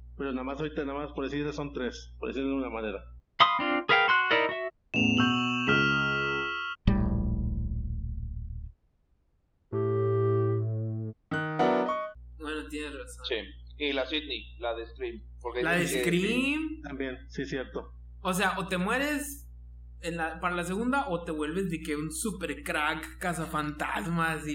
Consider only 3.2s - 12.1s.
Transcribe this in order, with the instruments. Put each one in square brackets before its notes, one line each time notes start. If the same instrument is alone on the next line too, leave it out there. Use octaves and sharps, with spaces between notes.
[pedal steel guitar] F5 B5 C6 D#6
C4 D4 F4
G#4 A#4 B4 F5 G5
F#4 C6 F#6
D#4 E4 A#4 D5 D#5
F#4 E5
[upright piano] A1 E2 [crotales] E7 F7
[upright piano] B2 G6 [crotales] C#6 E6 F#7
[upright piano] C#2 D#6 [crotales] F6 B6 E7
[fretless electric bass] D1 A#1 A2 G3
[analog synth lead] A2 [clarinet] G4
[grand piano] D#3 F#6
F#3 B3 D4 E4 A#4 F#5
D#5 C#6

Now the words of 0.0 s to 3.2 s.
pero nada más ahorita, nada más por decir son tres, por decirlo de una manera.